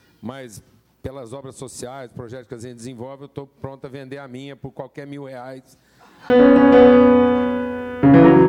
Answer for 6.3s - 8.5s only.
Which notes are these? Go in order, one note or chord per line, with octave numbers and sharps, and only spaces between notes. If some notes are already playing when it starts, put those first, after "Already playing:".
Already playing: B3
C#4
C#4
B3
C#3
E3
F#3